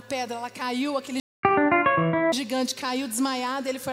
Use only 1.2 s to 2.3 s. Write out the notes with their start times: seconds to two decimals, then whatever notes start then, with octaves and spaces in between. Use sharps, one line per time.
1.45 G4
1.57 D4
1.72 F4
1.86 C#5
1.97 E3
2.13 E4